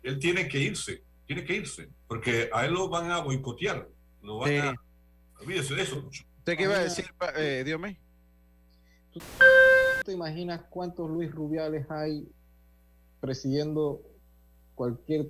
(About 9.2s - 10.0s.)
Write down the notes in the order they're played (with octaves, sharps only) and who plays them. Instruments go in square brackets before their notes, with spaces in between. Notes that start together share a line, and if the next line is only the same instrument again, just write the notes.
[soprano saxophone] C5 [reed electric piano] G6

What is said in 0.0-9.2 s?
él tiene que irse, tiene que irse, porque a él lo van a boicotear. Lo van a. Olvídese de eso. ¿Usted qué iba a decir, eh, Dios ¿Tú